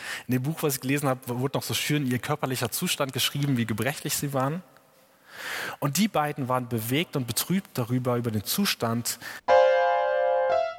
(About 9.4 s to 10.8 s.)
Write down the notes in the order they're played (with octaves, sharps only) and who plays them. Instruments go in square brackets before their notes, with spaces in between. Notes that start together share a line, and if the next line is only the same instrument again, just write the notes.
[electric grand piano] C5 D5 F5 G#5 B5
E5 F5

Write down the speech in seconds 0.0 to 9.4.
In dem Buch, was ich gelesen habe, wurde noch so schön ihr körperlicher Zustand geschrieben, wie gebrechlich sie waren. Und die beiden waren bewegt und betrübt darüber, über den Zustand,